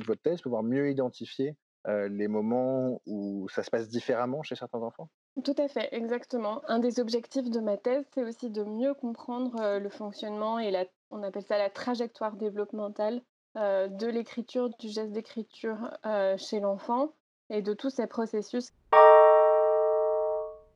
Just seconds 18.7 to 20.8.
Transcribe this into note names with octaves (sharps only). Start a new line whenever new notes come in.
A4 D#5 G5 A#5 C#6 D6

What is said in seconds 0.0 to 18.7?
votre thèse, pouvoir mieux identifier les moments où ça se passe différemment chez certains enfants? Tout à fait, exactement. Un des objectifs de ma thèse, c'est aussi de mieux comprendre euh, le fonctionnement et la, on appelle ça la trajectoire développementale euh, de l'écriture, du geste d'écriture euh, chez l'enfant et de tous ces processus